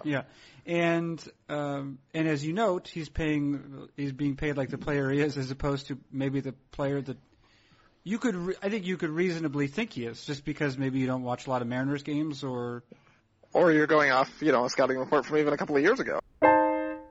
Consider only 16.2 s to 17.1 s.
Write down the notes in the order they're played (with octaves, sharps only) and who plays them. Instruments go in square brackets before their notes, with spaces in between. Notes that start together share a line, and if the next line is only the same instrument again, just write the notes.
[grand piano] D#4 C5 A5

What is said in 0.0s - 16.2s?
Yeah, and um, and as you note, he's paying he's being paid like the player he is, as opposed to maybe the player that you could. Re- I think you could reasonably think he is, just because maybe you don't watch a lot of Mariners games, or Or you're going off, you know, a scouting report from even a couple of years ago.